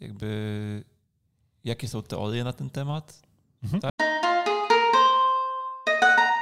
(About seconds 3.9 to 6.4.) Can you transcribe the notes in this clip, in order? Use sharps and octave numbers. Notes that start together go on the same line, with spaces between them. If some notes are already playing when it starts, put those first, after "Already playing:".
D#4
F4
G#4
A#4
C5
D#5
F#5
A#5